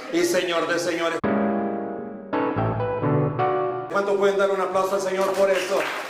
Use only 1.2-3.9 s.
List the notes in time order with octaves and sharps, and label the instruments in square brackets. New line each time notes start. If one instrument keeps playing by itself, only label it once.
[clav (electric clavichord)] G3 G#3 A#3 C#4 E4
C#4 D#4 A4 B4 C#5
A1 E5 G5
B4
B2 D3
F#4 D5 F5 F#5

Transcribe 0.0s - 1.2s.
y Señor de Señores.